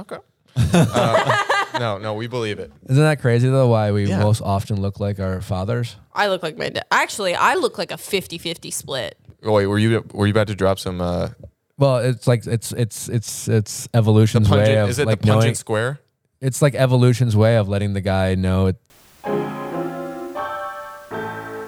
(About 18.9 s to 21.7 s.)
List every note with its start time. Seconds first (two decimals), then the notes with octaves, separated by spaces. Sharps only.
19.24 D2 F3 G#3 C4 C#5 G#5
19.71 E3 C4 C#4 F4
20.35 D5 G5 A5 C#6 E6 G6
21.11 A1 A3 A5 G6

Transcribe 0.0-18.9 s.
Okay. Uh, no, no, we believe it. Isn't that crazy though? Why we Yeah. most often look like our fathers? I look like my dad. Actually, I look like a 50-50 split. Oh, wait, were you were you about to drop some? Uh, Well, it's like it's it's it's it's evolution's pungent, way of is it like the Punnett knowing. square? It's like evolution's way of letting the guy know it,